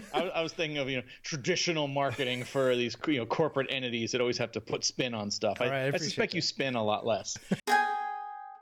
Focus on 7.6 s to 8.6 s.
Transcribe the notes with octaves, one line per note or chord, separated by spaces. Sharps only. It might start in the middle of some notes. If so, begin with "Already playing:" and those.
G#4 G5 G#5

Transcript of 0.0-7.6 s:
I, I, was thinking of you know traditional marketing for these you know corporate entities that always have to put spin on stuff. I, right, I, I suspect that. you spin a lot less,